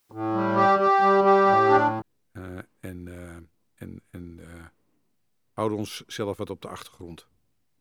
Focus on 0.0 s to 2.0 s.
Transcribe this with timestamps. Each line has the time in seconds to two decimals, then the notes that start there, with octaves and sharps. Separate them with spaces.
0.12 A2
0.34 G3
0.56 G4
0.79 G4
1.01 G3
1.24 G4
1.47 A2
1.69 D4